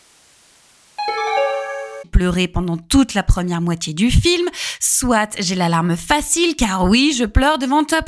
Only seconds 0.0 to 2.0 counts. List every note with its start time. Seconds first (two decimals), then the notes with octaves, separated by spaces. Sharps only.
0.98 G#5
1.08 A4
1.18 D6
1.27 G5
1.37 C#5